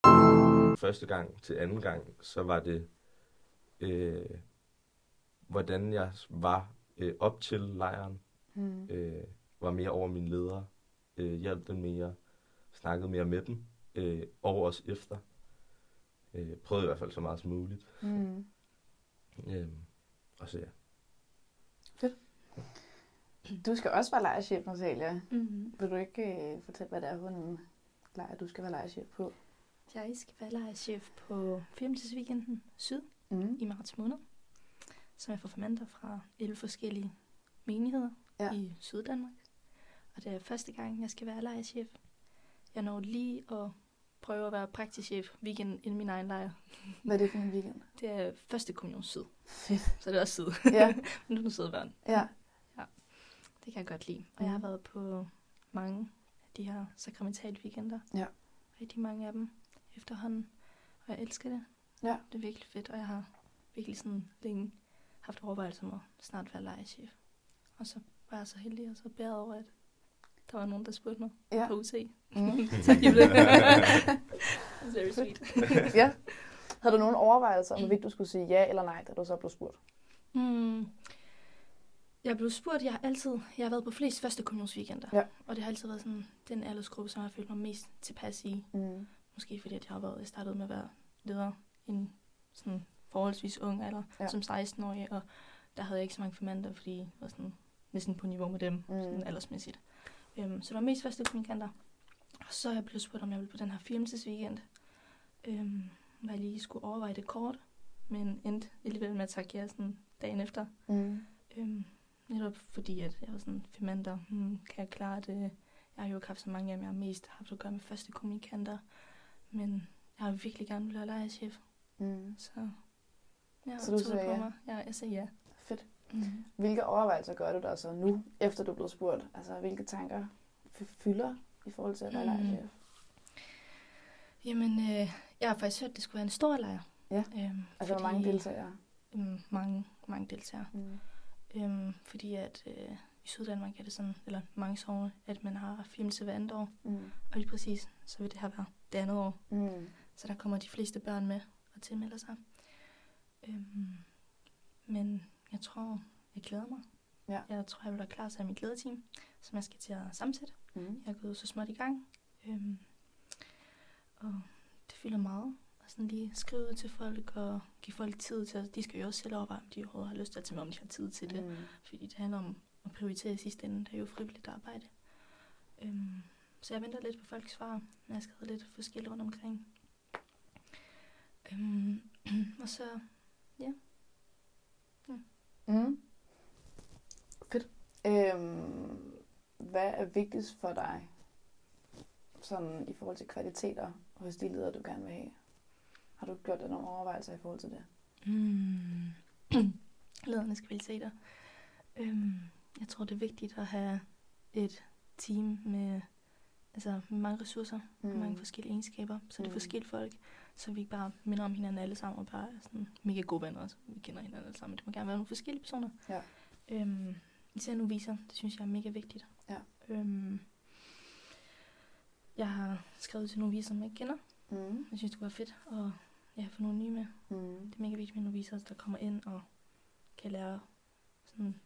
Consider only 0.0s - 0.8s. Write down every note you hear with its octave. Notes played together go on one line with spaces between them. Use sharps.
F2 C3 E3 A3 C6 E6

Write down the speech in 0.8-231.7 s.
første gang til anden gang, så var det, øh, hvordan jeg var øh, op til lejren, Mm. øh, var mere over mine ledere, øh, hjalp dem mere, snakkede mere med dem, øh, og også efter. Øh, prøvede i hvert fald så meget som muligt. Mm. Øh, og så ja. Du skal også være lejerchef, Natalia. Mm-hmm. Vil du ikke øh, fortælle, hvad det er en lejr, du skal være lejerchef på? Jeg skal være lejrchef på Firmtidsweekenden Syd Mm. i marts måned, som er for formandter fra 11 forskellige menigheder Ja. ja. i Syddanmark. Og det er første gang, jeg skal være lejrchef. Jeg når lige at prøve at være praktisk chef weekenden inden min egen lejr. Hvad er det for en weekend? Det er første kommunion Syd, Fedt. så det er også Syd. Ja, Men nu er det børn. ja. Det kan jeg godt lide. Og jeg har Mhm. været på mange de her sakramentale weekender. Ja. Rigtig mange af dem efterhånden. Og jeg elsker det. Ja. Det er virkelig fedt, og jeg har virkelig sådan længe haft overvejelser om at snart være lejechef. Og så var jeg så heldig, og så bæret over, at der var nogen, der spurgte mig Ja. på UT. Mm. tak, Julie. That's very sweet. ja. Havde du nogle overvejelser om, hvorvidt du skulle sige ja eller nej, da du så blev spurgt? Mm. Jeg blev spurgt, jeg har altid, jeg har været på flest første kommunionsweekender. Ja. Og det har altid været sådan den aldersgruppe, som jeg har følt mig mest tilpas i. Mm. Måske fordi, at jeg har været, jeg startede med at være leder i en sådan forholdsvis ung alder, Ja. som 16-årig, og der havde jeg ikke så mange formander, fordi jeg var sådan næsten på niveau med dem, mm. sådan aldersmæssigt. Um, så det var mest første kommunikanter. Og så er jeg blevet spurgt, om jeg ville på den her filmtidsweekend, um, hvor jeg lige skulle overveje det kort, men endte alligevel med at takke ja sådan dagen efter. Mm. Øhm, netop fordi, at jeg var sådan, firmander, hmm, kan jeg klare det? Jeg har jo ikke haft så mange af dem, jeg har mest haft at gøre med første kommunikanter. Men jeg har virkelig gerne vil være Mm. så jeg Så du tog det sagde på ja? mig. Ja, jeg sagde ja. Fedt. Mm. Hvilke overvejelser gør du der så nu, efter du er blevet spurgt? Altså, hvilke tanker fylder i forhold til at være Mm. lejrchef? Jamen, øh, jeg har faktisk hørt, at det skulle være en stor lejr. Ja. Øhm, Altså, hvor mange deltagere? Øhm, mange, mange deltagere. Mm. Øhm, fordi at øh, i Syddanmark er det sådan, eller mange sogne, at man har filmelse hver andet år. Mm. Og lige præcis, så vil det her være det andet år. Mm. Så der kommer de fleste børn med og tilmelder sig. Øhm, men jeg tror, jeg glæder mig. Ja. Jeg tror, jeg vil være klar til mit lederteam, som jeg skal til at sammensætte. Mm. Jeg er gået så småt i gang. Øhm, og det fylder meget. Og sådan lige skrive ud til folk og give folk tid til at... De skal jo også selv overveje, om de overhovedet har lyst til at tage med, om de har tid til det. Mm. Fordi det handler om at prioritere i sidste ende. Det er jo frivilligt arbejde. Øhm, så jeg venter lidt på folks svar. Jeg skal have lidt forskelligt rundt omkring. Øhm, og så, Mm. Fedt. Øhm, hvad er vigtigst for dig, sådan i forhold til kvaliteter hos de ledere, du gerne vil have? Har du gjort dig nogle overvejelser i forhold til det? mm, ledernes kvaliteter. Øhm, jeg tror, det er vigtigt at have et team med, altså, med mange ressourcer, mm. mange forskellige egenskaber. Så det er Mm. forskellige folk, så vi ikke bare minder om hinanden alle sammen og bare er sådan mega gode venner. Altså, vi kender hinanden alle sammen. Det må gerne være nogle forskellige personer. Ja. Øhm, især nu viser, det synes jeg er mega vigtigt. Ja. Øhm, jeg har skrevet til nogle viser, som jeg ikke kender. Mm. Jeg synes, det være fedt at ja, få nogle nye med. Mm. Det er mega vigtigt med nogle viser, der kommer ind og kan lære sådan,